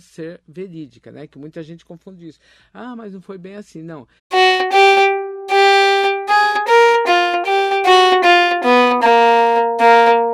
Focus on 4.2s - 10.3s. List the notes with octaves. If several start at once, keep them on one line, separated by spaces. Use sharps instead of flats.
F#4
G4
G4
G#4
A#4
F4
G4
F#4
F4
B3
A#3
A#3